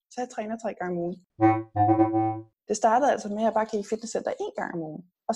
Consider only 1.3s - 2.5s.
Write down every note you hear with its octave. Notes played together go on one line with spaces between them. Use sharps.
A2
G#2
A2
A2
A2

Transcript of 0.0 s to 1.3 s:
Så jeg træner tre gange om ugen.